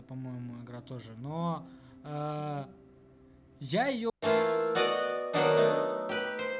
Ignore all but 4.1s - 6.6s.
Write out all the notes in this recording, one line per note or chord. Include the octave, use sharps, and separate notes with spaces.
E3 A3 A#3 E4 F4
B3 F#4 D5 D#5 G#5
D#3 F#3 A#3 B3 D4 D#4
A3 D#4
G4 B4
C5